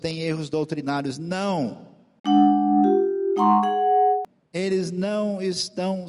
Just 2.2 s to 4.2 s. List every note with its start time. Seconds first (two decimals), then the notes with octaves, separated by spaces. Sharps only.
2.25 G#3 D4 F#5
2.84 F4 G4
3.36 G#3 D#4 F#5 A#5 C6 C#6
3.63 G#4 F#5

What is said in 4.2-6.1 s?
Eles não estão